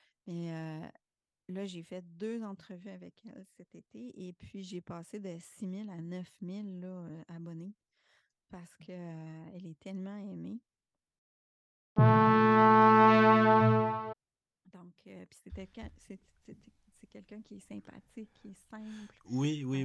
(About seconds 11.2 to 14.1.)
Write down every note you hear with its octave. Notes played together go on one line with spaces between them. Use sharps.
A#2 A3